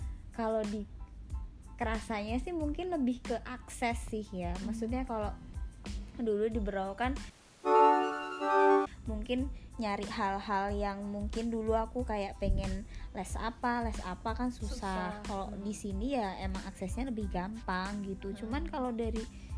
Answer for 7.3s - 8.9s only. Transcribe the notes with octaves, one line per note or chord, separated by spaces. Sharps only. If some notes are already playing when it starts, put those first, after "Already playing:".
D4 F#4 A4 D#6
F6
E6
F6
F#6
F6
E6
F6
D4 G4 E6
D#6
D6
C#6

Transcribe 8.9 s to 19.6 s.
mungkin nyari hal-hal yang mungkin dulu aku kayak pengen les apa les apa kan susah, Susah. kalau Hmm. di sini ya emang aksesnya lebih gampang gitu cuman kalau dari